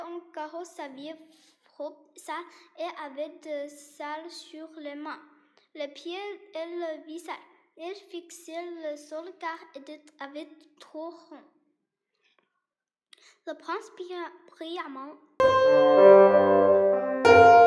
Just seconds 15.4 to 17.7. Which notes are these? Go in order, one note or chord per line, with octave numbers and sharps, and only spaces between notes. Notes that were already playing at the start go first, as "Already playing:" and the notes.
Already playing: C5
D3
G3
G2
G3
C4
F4 A#4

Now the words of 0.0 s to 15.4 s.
en carrosse sa vieille robe sale et avait de sale sur les mains, les pieds et le visage. Il fixait le sol car il avait trop rond. Le prince prit main